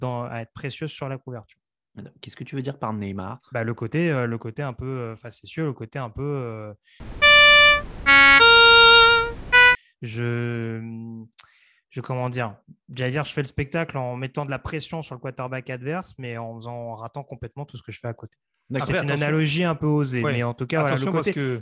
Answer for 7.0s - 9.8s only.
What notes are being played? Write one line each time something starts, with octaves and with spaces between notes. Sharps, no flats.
D5
C#4
A#4
B4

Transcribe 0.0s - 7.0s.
dans, à être précieuse sur la couverture. Qu'est-ce que tu veux dire par Neymar? Bah, le, côté, le côté un peu facétieux, le côté un peu